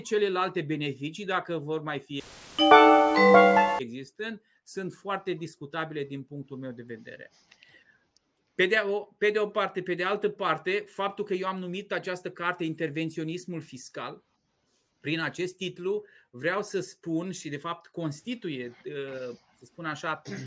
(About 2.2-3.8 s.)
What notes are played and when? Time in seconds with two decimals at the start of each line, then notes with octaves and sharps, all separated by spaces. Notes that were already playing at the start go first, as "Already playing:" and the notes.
2.59 D#4 D5 G5
2.71 A4 F#5 D6
3.15 G3 B4 C6
3.34 C#5 F5 C#6
3.56 F5 A5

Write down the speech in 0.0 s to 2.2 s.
celelalte beneficii, dacă vor mai fi